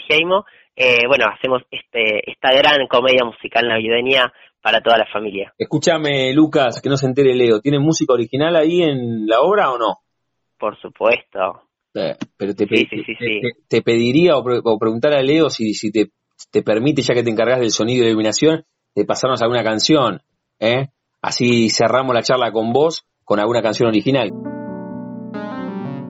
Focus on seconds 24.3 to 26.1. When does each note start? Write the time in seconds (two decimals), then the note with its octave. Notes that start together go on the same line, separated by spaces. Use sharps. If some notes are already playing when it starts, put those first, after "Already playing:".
Already playing: B2 F#3 A3
24.45 D4
24.67 F#3
24.90 B2
25.12 A3
25.34 G#3 D4
25.52 C4
25.57 F#3
25.68 G3
25.80 B2
25.85 C#3